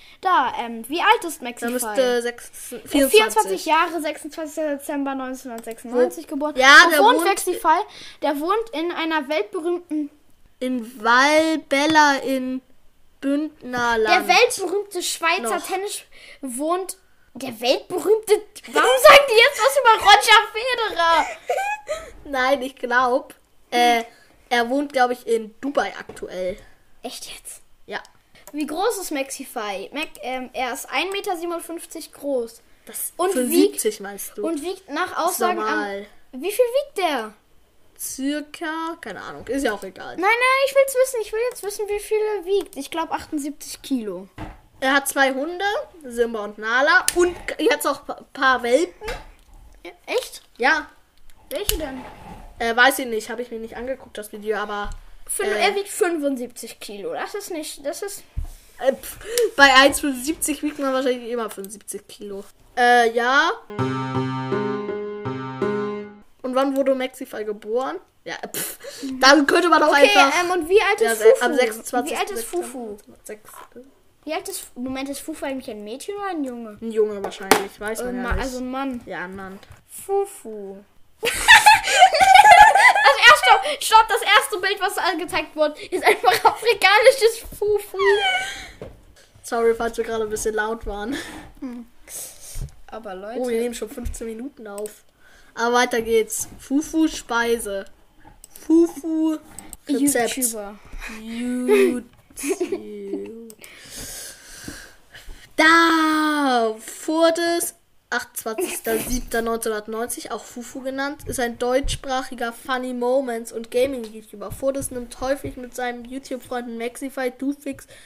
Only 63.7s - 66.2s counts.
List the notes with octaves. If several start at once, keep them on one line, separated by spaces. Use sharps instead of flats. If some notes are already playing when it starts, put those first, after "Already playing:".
Already playing: G#3
C3
C3
G#3
G#3
C3
G#3